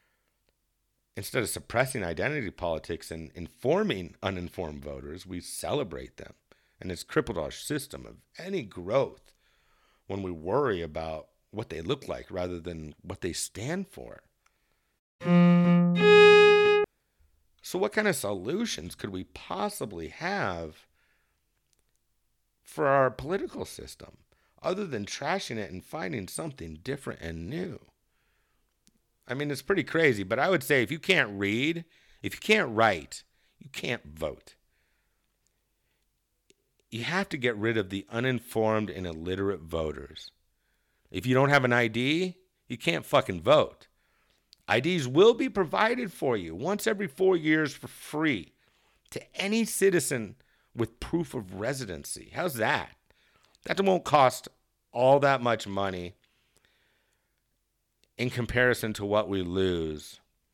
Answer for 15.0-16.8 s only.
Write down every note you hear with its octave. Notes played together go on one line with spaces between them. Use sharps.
F3
G#4